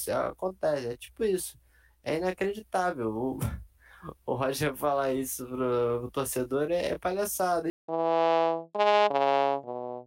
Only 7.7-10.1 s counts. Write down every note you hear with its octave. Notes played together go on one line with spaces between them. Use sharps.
E3
G#3
C#3
B2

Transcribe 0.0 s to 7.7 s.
Isso acontece, é tipo isso. É inacreditável. O, o Roger falar isso pro, pro torcedor é, é palhaçada.